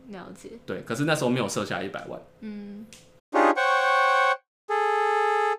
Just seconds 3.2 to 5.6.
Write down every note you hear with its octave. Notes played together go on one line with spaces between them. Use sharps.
D4 D#4 F4 G4 G#4 C#5
C5 C#5 F#5 G5 C#6
G#4 A4